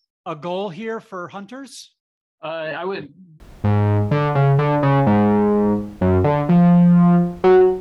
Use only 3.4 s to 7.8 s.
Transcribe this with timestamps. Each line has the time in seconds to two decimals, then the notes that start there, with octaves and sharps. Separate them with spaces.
3.64 G#2
4.11 D3
4.35 C#3
4.59 D3
4.83 C#3
5.07 G#2
6.01 F#2
6.24 D3
6.49 F3
7.44 F#3